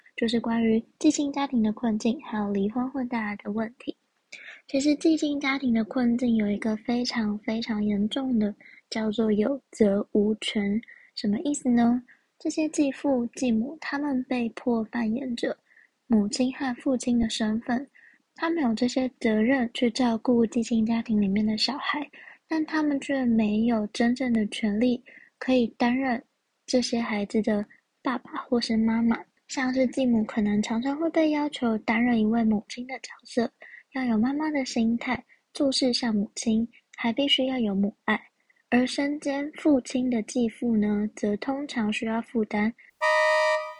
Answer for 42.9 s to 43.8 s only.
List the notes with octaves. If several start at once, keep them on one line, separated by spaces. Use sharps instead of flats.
D#5 A#5 B5 D6